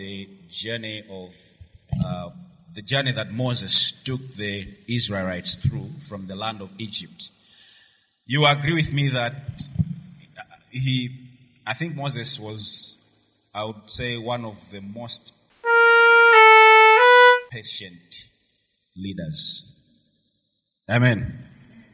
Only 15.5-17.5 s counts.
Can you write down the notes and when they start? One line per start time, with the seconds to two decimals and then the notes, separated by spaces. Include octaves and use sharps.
15.67 A#4
16.33 A4
16.97 B4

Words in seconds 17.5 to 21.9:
patient leaders. Amen.